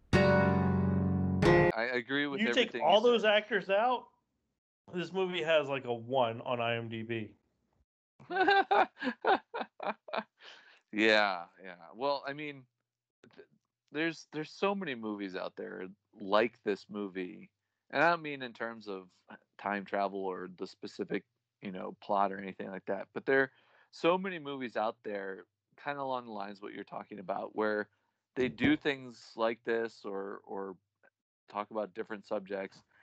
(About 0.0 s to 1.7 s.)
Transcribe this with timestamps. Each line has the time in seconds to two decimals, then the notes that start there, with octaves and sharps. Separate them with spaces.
0.13 F#2 C#3 G3 G#3 F#4 A#5
1.42 D#1 D3 F3 G#3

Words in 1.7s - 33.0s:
I agree with you take all those actors out, this movie has like a one on IMDb. yeah, yeah. Well, I mean, th- there's there's so many movies out there like this movie, and I don't mean in terms of uh, time travel or the specific you know plot or anything like that, but there are so many movies out there, kind of along the lines of what you're talking about, where they do things like this or or talk about different subjects,